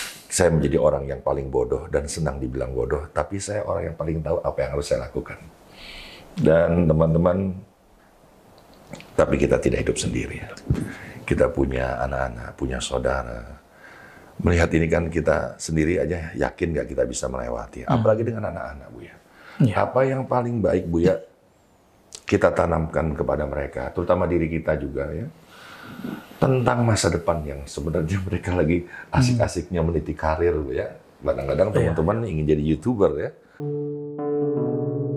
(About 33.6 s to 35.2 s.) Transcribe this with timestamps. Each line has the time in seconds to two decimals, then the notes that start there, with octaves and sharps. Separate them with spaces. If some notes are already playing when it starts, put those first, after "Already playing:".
Already playing: D3
34.18 D3
34.42 C#3
34.57 B2
34.66 C#3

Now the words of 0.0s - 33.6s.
Saya menjadi orang yang paling bodoh dan senang dibilang bodoh, tapi saya orang yang paling tahu apa yang harus saya lakukan. Dan teman-teman tapi kita tidak hidup sendiri. Kita punya anak-anak, punya saudara. Melihat ini kan kita sendiri aja yakin nggak kita bisa melewati. Hmm. Apalagi dengan anak-anak, Bu ya. ya. Apa yang paling baik, Bu ya, kita tanamkan kepada mereka, terutama diri kita juga ya. Tentang masa depan yang sebenarnya mereka lagi asik-asiknya meniti karir, ya. Kadang-kadang iya. teman-teman ingin jadi YouTuber ya.